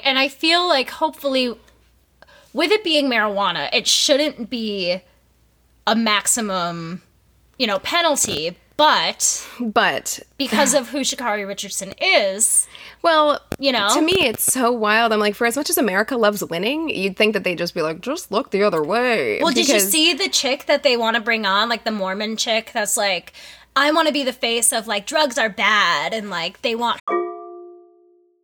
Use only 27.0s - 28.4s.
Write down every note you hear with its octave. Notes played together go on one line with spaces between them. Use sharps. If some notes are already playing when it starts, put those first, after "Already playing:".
F4 G#4 F5 D6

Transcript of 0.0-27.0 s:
And I feel like hopefully with it being marijuana, it shouldn't be a maximum, you know, penalty, but But because of who Sha'Carri Richardson is, Well, You know? to me, it's so wild. I'm like, for as much as America loves winning, you'd think that they'd just be like, just look the other way. well, did you see the chick that they want to bring on, like the Mormon chick that's like I want to be the face of like drugs are bad and like they want